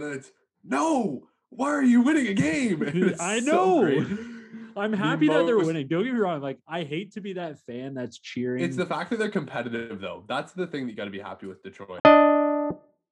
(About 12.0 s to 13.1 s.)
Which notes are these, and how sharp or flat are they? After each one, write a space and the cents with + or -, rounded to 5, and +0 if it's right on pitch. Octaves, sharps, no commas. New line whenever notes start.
D4 +0 D#5 +0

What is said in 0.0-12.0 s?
And then it's, no, why are you winning a game? I so know. great. I'm happy that they're most- winning. Don't get me wrong. Like, I hate to be that fan that's cheering. It's the fact that they're competitive, though. That's the thing that you got to be happy with Detroit.